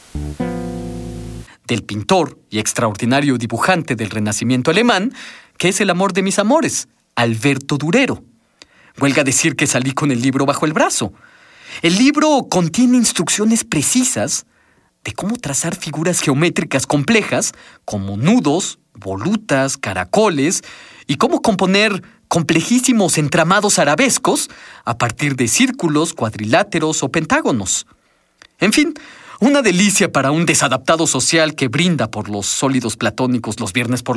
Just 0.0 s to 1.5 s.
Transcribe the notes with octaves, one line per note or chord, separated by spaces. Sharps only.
D2
A1 F3 B3